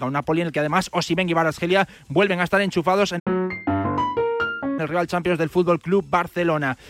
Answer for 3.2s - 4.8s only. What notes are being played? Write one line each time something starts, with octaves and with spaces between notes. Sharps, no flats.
F#3
C7
G2
G1
B5
A#4
F6
C#4